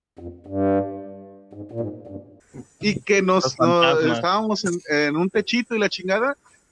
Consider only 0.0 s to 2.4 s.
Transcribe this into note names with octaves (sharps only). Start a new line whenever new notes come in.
F2
G2
G#2
A#2
G#2
G2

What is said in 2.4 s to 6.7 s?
Y que nos, estábamos en, en un techito y la chingada,